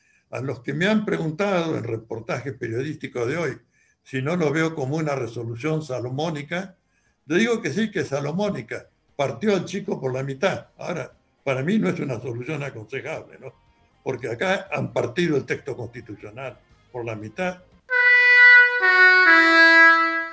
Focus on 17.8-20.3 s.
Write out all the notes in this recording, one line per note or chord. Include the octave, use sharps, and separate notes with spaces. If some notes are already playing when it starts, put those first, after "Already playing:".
B4
F#4
E4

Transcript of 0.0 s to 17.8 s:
A los que me han preguntado en reportajes periodísticos de hoy si no lo veo como una resolución salomónica, le digo que sí, que es salomónica. Partió al chico por la mitad. Ahora, para mí no es una solución aconsejable, ¿no? Porque acá han partido el texto constitucional por la mitad